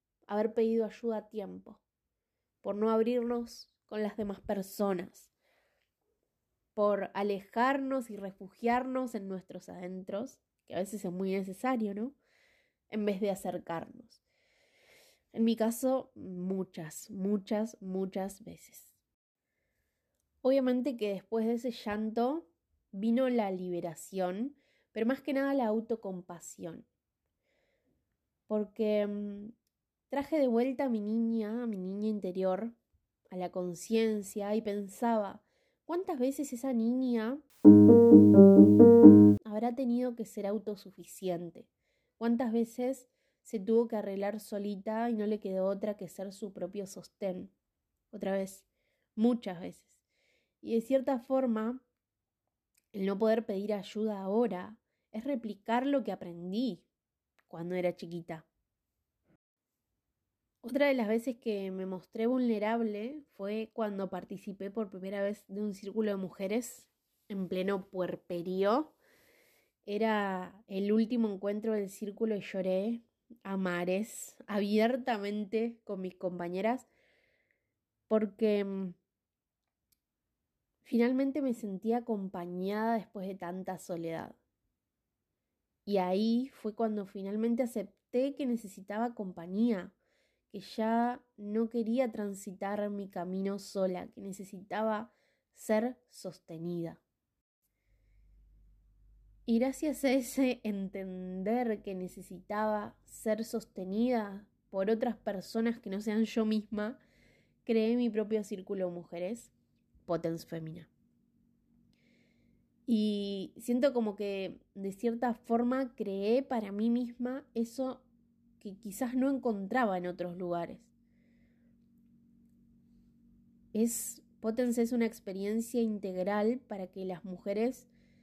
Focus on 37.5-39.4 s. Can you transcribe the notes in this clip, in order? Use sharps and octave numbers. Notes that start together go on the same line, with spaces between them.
G#2
A#3
G#2
G3
G#2
A#3
G#2